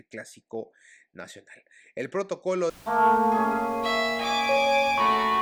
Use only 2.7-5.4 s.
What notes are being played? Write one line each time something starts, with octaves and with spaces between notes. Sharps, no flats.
A3 A#3
C#4 G#4
E5
D#5 G#5 D6
C#5
A3 F#4 A#5 B5 C#6